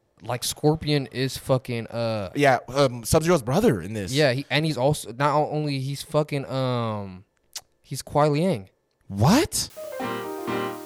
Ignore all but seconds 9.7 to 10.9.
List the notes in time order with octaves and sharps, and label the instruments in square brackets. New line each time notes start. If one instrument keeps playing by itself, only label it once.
[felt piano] D#5
D5
C5
[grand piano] A#2 G3 C4 [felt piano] G4 A#4
[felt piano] D#4 G4
F4
[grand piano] A#2 G3 C4 [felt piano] D#4 G4